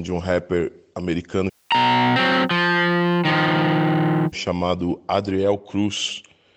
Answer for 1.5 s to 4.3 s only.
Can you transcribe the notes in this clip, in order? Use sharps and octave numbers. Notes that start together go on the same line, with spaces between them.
B2 A#5
F#3 C4
F3
D#3 F3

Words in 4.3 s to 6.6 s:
chamado Adriel Cruz.